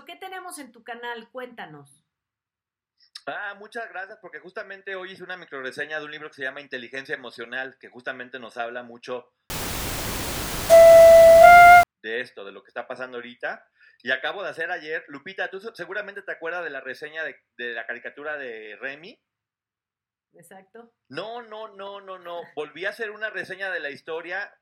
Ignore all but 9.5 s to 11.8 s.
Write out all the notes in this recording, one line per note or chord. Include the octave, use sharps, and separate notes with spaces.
E5
F5